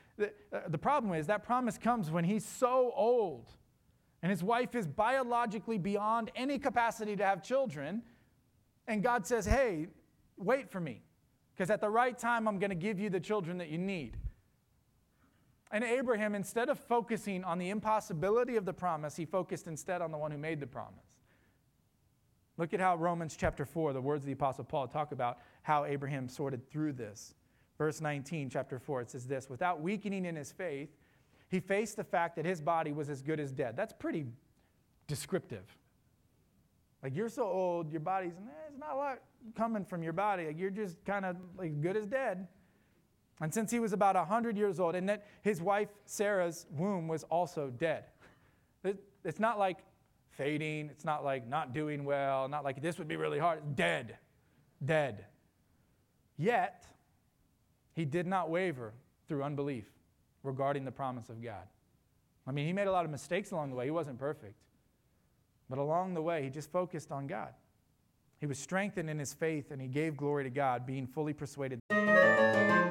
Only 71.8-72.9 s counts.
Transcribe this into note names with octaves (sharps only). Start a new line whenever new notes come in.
G#3 D#5
F3 D#5
C#5
A2 D5
A2 C#5
G#3 D5
F3 C5